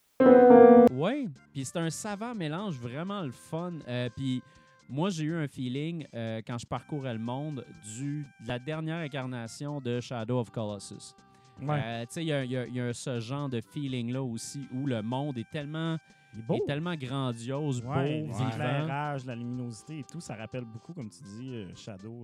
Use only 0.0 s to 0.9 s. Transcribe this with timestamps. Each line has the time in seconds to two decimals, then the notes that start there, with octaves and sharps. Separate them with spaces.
0.20 C4
0.26 B3
0.50 A#3